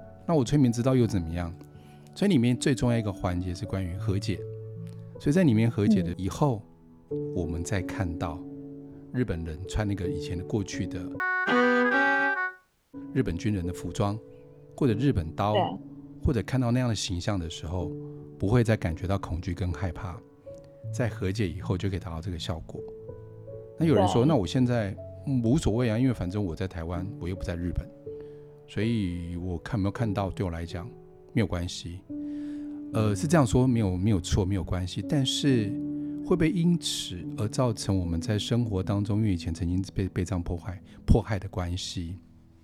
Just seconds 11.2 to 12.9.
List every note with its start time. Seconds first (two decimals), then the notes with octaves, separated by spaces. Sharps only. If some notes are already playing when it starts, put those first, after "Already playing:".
Already playing: F#4
11.46 B3 G4
11.55 F#4
11.62 G4
11.84 G#4
11.91 C#4 G4
12.36 F#4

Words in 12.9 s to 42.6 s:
日本军人的服装，或者日本刀。或者看到那样的形象的时候，不会再感觉到恐惧跟害怕，在和解以后就可以达到这个效果。那有人说，那我现在无所谓啊，因为反正我在台湾，我又不在日本，所以我看没有看到对我来讲没有关系。呃，是这样说，没有没有错，没有关系。但是会不会因此而造成我们在生活当中，因为以前曾经被被这样迫害迫害的关系，